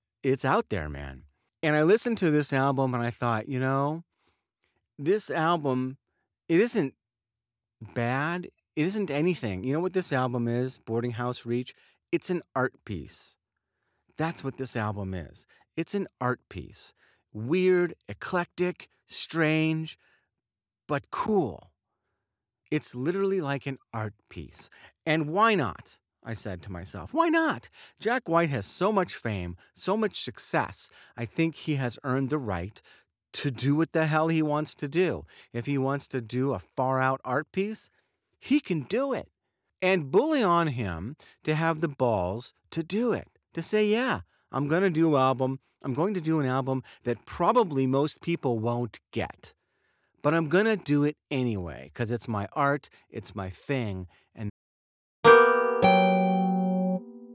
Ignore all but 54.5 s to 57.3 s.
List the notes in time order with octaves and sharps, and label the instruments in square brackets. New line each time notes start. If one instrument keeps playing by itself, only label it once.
[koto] A#3 B3 G4
[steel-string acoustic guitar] F#3 G5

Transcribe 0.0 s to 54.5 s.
it's out there, man. And I listened to this album and I thought, you know, this album, it isn't bad. It isn't anything. You know what this album is, Boarding House Reach? It's an art piece. That's what this album is. It's an art piece. Weird, eclectic, strange, but cool. It's literally like an art piece. And why not? I said to myself, why not? Jack White has so much fame, so much success. I think he has earned the right to do what the hell he wants to do. If he wants to do a far out art piece, he can do it. And bully on him to have the balls to do it. To say, yeah, I'm going to do an album. I'm going to do an album that probably most people won't get. But I'm going to do it anyway because it's my art, it's my thing, and